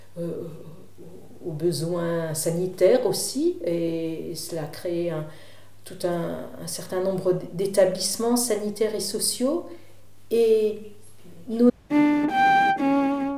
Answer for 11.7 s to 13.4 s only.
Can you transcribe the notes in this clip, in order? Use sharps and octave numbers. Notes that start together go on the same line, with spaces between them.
D4
G5
C#4